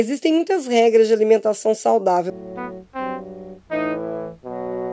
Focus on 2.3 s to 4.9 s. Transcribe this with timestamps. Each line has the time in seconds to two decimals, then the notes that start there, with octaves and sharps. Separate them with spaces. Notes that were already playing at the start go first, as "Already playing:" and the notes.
Already playing: A2 F#3
2.56 B3
2.94 G2 F#3 C4
3.70 A2 E3 D#4
4.45 B2 F#3